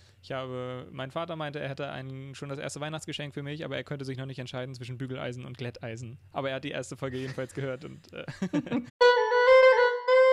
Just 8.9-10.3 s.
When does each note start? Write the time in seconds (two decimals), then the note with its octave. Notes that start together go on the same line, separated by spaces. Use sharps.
9.01 B4
9.17 A4
9.31 B4
9.47 C5
9.63 C5
9.72 A4
9.77 B4
10.08 C5